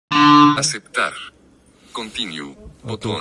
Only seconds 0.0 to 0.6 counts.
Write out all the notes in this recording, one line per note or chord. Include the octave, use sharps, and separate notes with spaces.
D3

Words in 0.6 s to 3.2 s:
Aceptar. Continue. Botón.